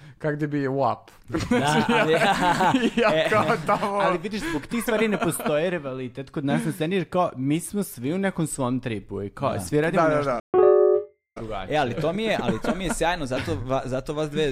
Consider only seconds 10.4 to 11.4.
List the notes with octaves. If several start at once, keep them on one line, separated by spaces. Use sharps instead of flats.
F#4 G#4 D5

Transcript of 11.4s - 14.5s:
drugačije. E, ali to mi je, ali to mi je sjajno, zato, va, zato vas dve